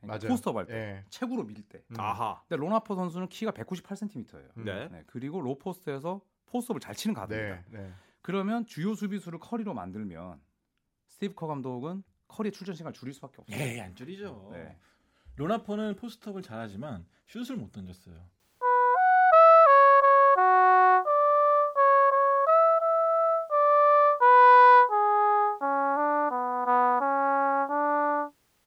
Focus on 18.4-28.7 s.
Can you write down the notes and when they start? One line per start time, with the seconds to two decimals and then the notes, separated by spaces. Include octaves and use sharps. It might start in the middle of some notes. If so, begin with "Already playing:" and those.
18.62 B4
18.96 F#5
19.32 E5
19.67 C#5
20.02 C#5
20.37 F#4
21.07 D5
21.77 C#5
22.11 C#5
22.47 E5
22.81 E5
23.51 D5
24.21 B4
24.91 G#4
25.61 C#4
25.96 D4
26.31 B3
26.66 B3
27.00 C#4
27.70 D4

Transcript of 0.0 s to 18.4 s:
그러니까 맞아요. post up 할 때. 예. 최고로 밀 때. 음. 아하. 근데 론 하퍼 선수는 키가 198cm예요. 네. 그리고 low post에서 post up을 잘 치는 가드입니다. 네. 네. 그러면 주요 수비수를 커리로 만들면 스티브 커 감독은 커리의 출전 시간을 줄일 수밖에 없어요. 에이 안 줄이죠. 네. 론 하퍼는 post up을 잘하지만 슛을 못 던졌어요.